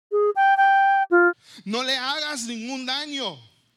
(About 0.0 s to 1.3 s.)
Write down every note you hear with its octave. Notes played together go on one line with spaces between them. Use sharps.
G#4
G5
G5
F4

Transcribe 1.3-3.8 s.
No le hagas ningún daño,